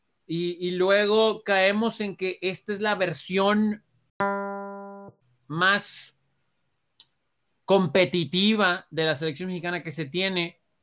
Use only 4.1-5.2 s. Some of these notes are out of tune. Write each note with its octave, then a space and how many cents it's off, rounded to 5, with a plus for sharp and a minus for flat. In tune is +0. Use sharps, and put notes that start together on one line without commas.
G3 +25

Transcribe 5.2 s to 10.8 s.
más competitiva de la selección mexicana que se tiene